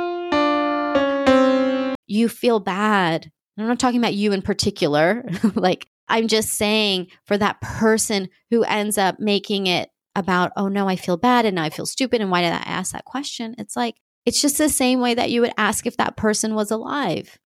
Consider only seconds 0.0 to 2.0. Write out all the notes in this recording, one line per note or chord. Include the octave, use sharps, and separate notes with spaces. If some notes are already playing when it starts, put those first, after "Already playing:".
Already playing: F4
D4
C#4
C4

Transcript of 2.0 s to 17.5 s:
you feel bad. I'm not talking about you in particular. like, I'm just saying for that person who ends up making it about, oh no, I feel bad and now I feel stupid. And why did I ask that question? It's like, it's just the same way that you would ask if that person was alive.